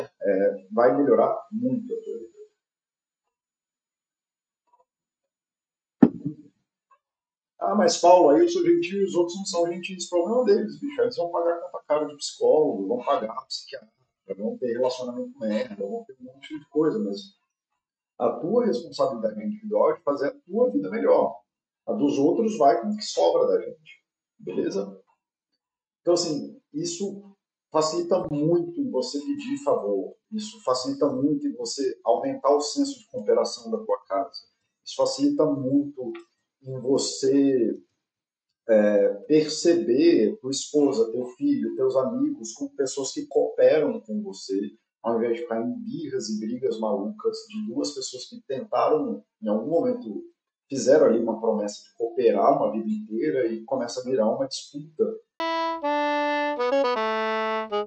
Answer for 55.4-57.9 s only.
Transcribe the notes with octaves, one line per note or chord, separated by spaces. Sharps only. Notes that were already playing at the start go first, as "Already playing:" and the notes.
Already playing: E4
D4
B3
C#4
B3
A3
G#3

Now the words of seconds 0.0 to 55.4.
é, vai melhorar muito a sua vida. Ah, mas Paulo, aí eu sou gentil e os outros não são gentis. Problema deles, bicho. Eles vão pagar conta cara de psicólogo, vão pagar psiquiatra, vão ter relacionamento merda, vão ter um monte de coisa, mas a tua responsabilidade individual é de fazer a tua vida melhor. A dos outros vai com o que sobra da gente. Beleza? Então, assim, isso facilita muito em você pedir favor. Isso facilita muito em você aumentar o senso de cooperação da tua casa. Isso facilita muito em você é, perceber tua esposa, teu filho, teus amigos como pessoas que cooperam com você, ao invés de ficar em birras e brigas malucas de duas pessoas que tentaram, em algum momento, fizeram ali uma promessa de cooperar uma vida inteira e começa a virar uma disputa